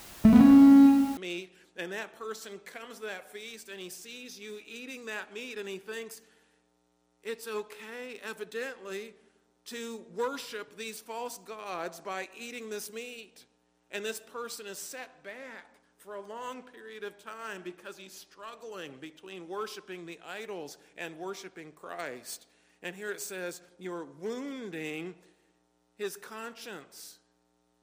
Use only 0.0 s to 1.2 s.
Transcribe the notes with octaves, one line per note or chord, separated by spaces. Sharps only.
A3
B3
C#4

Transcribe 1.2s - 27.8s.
meat, and that person comes to that feast and he sees you eating that meat and he thinks, it's okay, evidently, to worship these false gods by eating this meat. And this person is set back for a long period of time because he's struggling between worshiping the idols and worshiping Christ. And here it says, you're wounding his conscience.